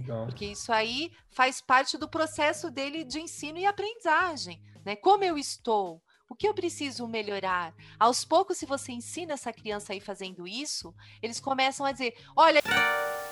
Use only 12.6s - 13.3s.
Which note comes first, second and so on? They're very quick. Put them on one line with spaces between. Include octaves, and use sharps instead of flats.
A5 A#4 F#5 G5 D5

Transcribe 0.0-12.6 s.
Legal. Porque isso aí faz parte do processo dele de ensino e aprendizagem, né? Como eu estou? O que eu preciso melhorar? Aos poucos, se você ensina essa criança aí fazendo isso, eles começam a dizer: Olha,